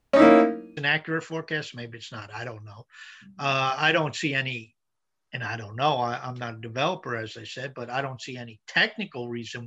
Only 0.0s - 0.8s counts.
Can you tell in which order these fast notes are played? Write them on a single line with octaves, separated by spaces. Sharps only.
C#4 D#4 E4 A#3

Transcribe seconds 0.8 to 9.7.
an accurate forecast. Maybe it's not. I don't know. Uh, I don't see any, and I don't know. I, I'm not a developer, as I said, but I don't see any technical reason